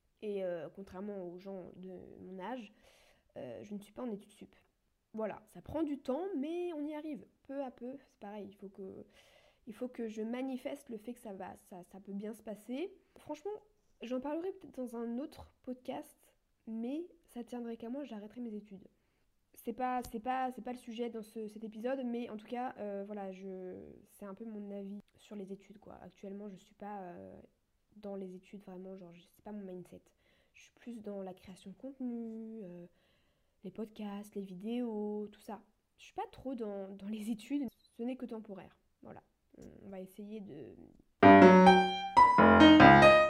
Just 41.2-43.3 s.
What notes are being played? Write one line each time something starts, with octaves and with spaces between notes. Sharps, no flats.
G2
F#3
G5
B5
F1
D#4
C#2
D#5